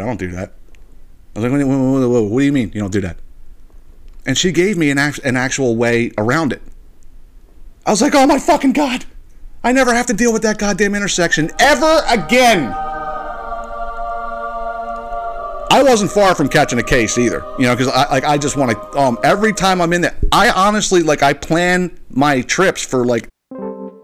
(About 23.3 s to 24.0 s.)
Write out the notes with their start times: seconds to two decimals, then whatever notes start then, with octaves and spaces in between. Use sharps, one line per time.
23.51 C4
23.55 C5
23.58 G3
23.62 A4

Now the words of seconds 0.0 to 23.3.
I don't do that. I was like, whoa, whoa, whoa, what do you mean you don't do that? And she gave me an, act- an actual way around it. I was like, oh my fucking God. I never have to deal with that goddamn intersection ever again. I wasn't far from catching a case either, you know, because I like I just want to. Um, every time I'm in there, I honestly like I plan my trips for like